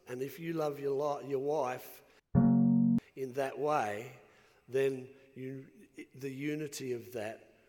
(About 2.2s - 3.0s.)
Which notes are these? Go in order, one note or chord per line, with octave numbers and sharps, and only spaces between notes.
C#3 F#3 A#3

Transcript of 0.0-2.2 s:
And if you love your, lo- your wife